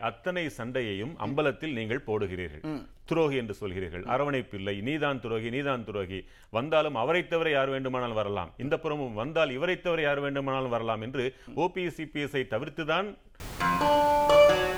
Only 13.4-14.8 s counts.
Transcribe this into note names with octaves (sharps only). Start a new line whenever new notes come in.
F2
D4
D5
F#3